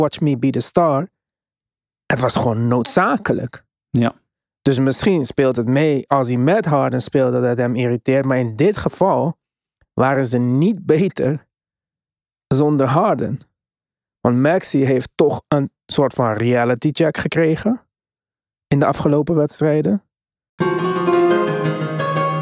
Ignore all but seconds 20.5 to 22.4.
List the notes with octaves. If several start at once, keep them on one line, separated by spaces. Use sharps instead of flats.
F3 F#4
F3
F#4
F3
F4
F3
G#3 C5
D#3
D#3
D#3
D#3 C#5
D#3 C#5